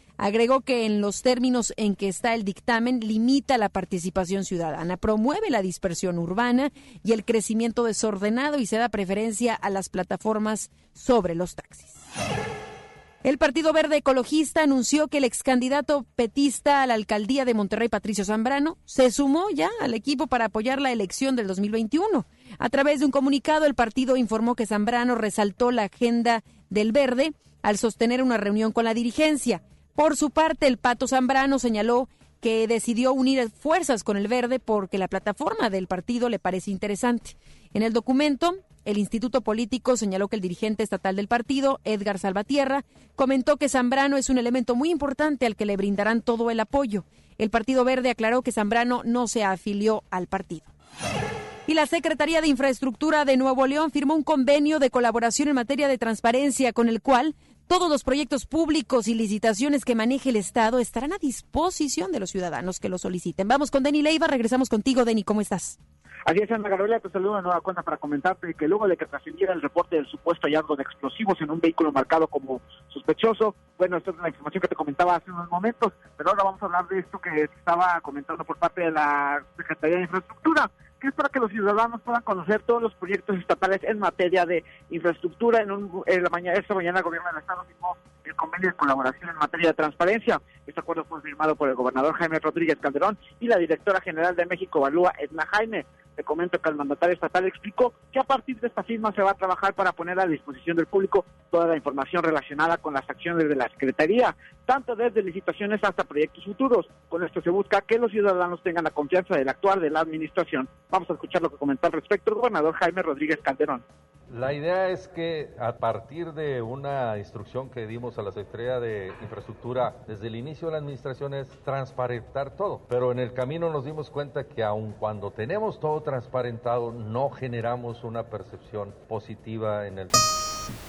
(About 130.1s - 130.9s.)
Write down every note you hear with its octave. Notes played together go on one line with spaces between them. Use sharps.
D#5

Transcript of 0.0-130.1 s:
Agregó que en los términos en que está el dictamen limita la participación ciudadana, promueve la dispersión urbana y el crecimiento desordenado y se da preferencia a las plataformas sobre los taxis. El Partido Verde Ecologista anunció que el ex candidato petista a la alcaldía de Monterrey, Patricio Zambrano, se sumó ya al equipo para apoyar la elección del 2021. A través de un comunicado, el partido informó que Zambrano resaltó la agenda del Verde al sostener una reunión con la dirigencia. Por su parte, el Pato Zambrano señaló que decidió unir fuerzas con el Verde porque la plataforma del partido le parece interesante. En el documento, el Instituto Político señaló que el dirigente estatal del partido, Edgar Salvatierra, comentó que Zambrano es un elemento muy importante al que le brindarán todo el apoyo. El Partido Verde aclaró que Zambrano no se afilió al partido. Y la Secretaría de Infraestructura de Nuevo León firmó un convenio de colaboración en materia de transparencia con el cual todos los proyectos públicos y licitaciones que maneje el Estado estarán a disposición de los ciudadanos que lo soliciten. Vamos con Deni Leiva, regresamos contigo, Deni, ¿cómo estás? Así es, Ana Gabriela, te saludo de nueva cuenta para comentarte que luego de que trascendiera el reporte del supuesto hallazgo de explosivos en un vehículo marcado como sospechoso, bueno, esto es una información que te comentaba hace unos momentos, pero ahora vamos a hablar de esto que estaba comentando por parte de la Secretaría de Infraestructura, que es para que los ciudadanos puedan conocer todos los proyectos estatales en materia de infraestructura. En, un, la mañana, esta mañana el gobierno del Estado firmó el convenio de colaboración en materia de transparencia. Este acuerdo fue firmado por el gobernador Jaime Rodríguez Calderón y la directora general de México Valúa, Edna Jaime. Te comento que el mandatario estatal explicó que a partir de esta firma se va a trabajar para poner a disposición del público toda la información relacionada con las acciones de la Secretaría, tanto desde licitaciones hasta proyectos futuros. Con esto se busca que los ciudadanos tengan la confianza del actuar de la administración. Vamos a escuchar lo que comentó al respecto el gobernador Jaime Rodríguez Calderón. La idea es que a partir de una instrucción que dimos a la Secretaría de Infraestructura desde el inicio de la administración es transparentar todo, pero en el camino nos dimos cuenta que aun cuando tenemos todo transparentado no generamos una percepción positiva en el